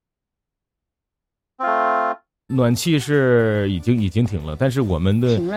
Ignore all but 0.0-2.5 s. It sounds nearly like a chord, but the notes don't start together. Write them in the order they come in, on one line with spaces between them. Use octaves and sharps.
C4 F4 A3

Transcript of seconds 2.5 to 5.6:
暖气是已经已经停了，但是我们的